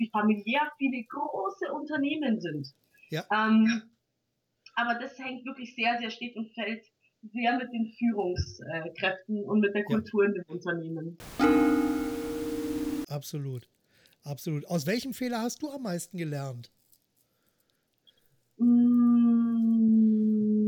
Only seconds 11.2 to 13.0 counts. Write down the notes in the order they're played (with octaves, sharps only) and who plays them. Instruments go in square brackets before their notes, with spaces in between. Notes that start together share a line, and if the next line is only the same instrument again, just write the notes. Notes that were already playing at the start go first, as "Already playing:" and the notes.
[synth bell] C4 D4 D#4 A#4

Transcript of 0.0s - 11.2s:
wie familiär viele große Unternehmen sind. Ja. Ähm, aber das hängt wirklich sehr, sehr steht und fällt sehr mit den Führungskräften und mit der Kultur ja. in dem Unternehmen.